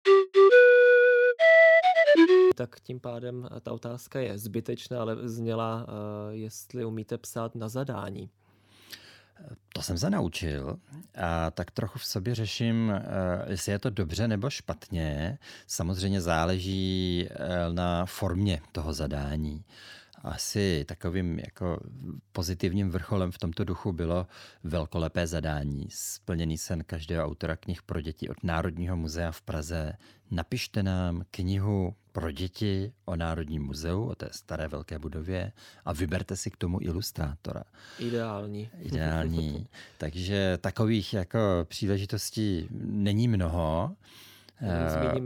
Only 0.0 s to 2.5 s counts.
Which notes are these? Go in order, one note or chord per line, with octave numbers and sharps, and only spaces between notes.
G4
G4
B4
E5
F#5
E5
D5
E4
F#4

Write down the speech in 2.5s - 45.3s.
tak tím pádem pádem ta otázka je zbytečná, ale zněla, eh, jestli umíte psát na zadání. To jsem se naučil a tak trochu v sobě řeším, eh, jestli je to dobře nebo špatně. Samozřejmě záleží eh, na formě toho zadání asi takovým jako pozitivním vrcholem v tomto duchu bylo velkolepé zadání, splněný sen každého autora knih pro děti od Národního muzea v Praze. Napište nám knihu pro děti o Národním muzeu, o té staré velké budově a vyberte si k tomu ilustrátora. Ideální. Ideální. Takže takových jako příležitostí není mnoho. Eh, zmíním,